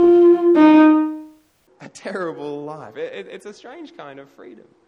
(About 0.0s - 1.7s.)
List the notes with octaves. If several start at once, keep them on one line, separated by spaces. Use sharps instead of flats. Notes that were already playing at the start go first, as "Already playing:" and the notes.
Already playing: F4
D#4